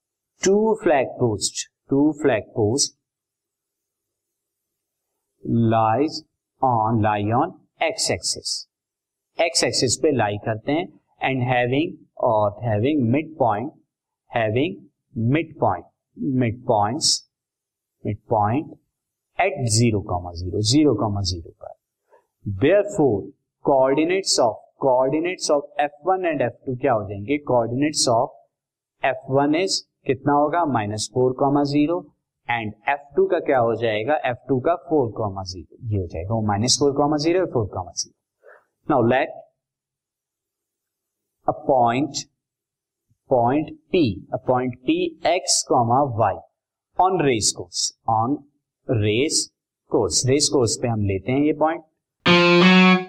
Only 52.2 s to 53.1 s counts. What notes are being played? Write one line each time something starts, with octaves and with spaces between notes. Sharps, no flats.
F3
F#3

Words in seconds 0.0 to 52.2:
two flag post two flag post lies on lie on X axis X axis पे लाई करते हैं एंड हैविंग और having mid point having mid point mid points mid point at zero comma zero zero comma zero पर. Therefore coordinates of coordinates of F one and F two क्या हो जाएँगे? Coordinates of F one is कितना होगा? Minus four comma zero and F two का क्या हो जाएगा? एफ़ टू का फोर कॉमा ज़ीरो ये हो जाएगा। Minus four comma zero four comma zero now let a point point P a point P X comma Y on race course on race course race course पे हम लेते हैं ये point